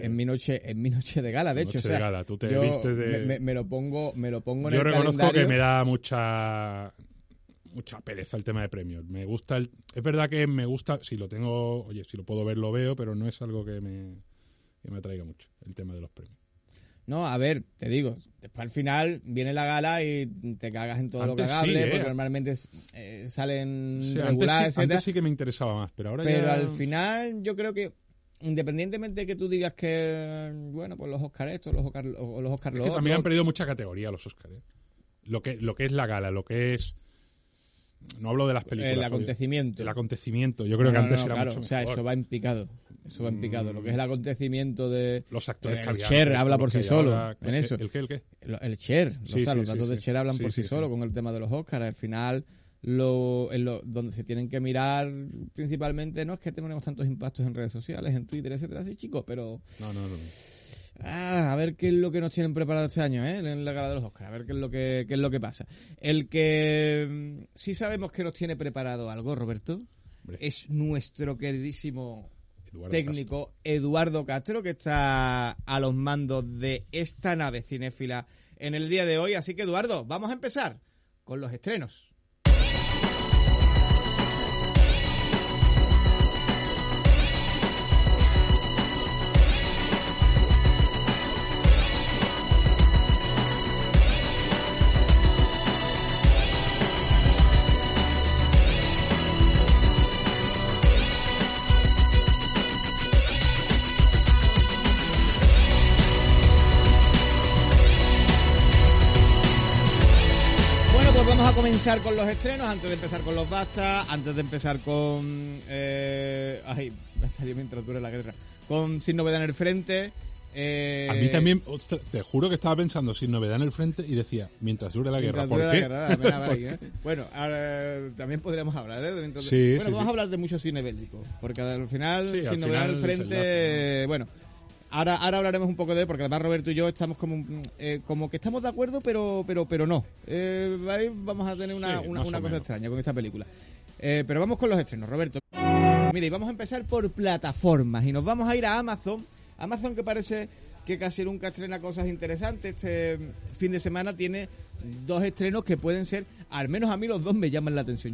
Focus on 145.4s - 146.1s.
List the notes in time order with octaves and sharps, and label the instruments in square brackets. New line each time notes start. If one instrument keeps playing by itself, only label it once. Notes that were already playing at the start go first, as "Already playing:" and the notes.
[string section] F#2 C#3 E3 G3 F#4